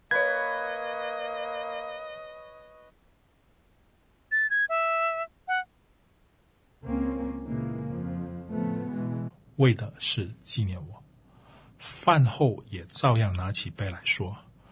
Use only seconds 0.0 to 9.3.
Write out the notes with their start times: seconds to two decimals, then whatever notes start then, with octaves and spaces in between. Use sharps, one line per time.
0.11 A#3 B4 C#5 D#5 G#6
4.32 A6
4.50 G#6
4.69 E5
5.48 F#5
6.84 C#2 A#3 C4 C#4
7.45 A#2 C#3 E3 G#3 A#3
7.89 F2 F3
8.49 A2 C#3 F3 A3 B3
8.92 B2 E3 G#3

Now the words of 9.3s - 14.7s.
为的是纪念我。”饭后也照样拿起杯来说。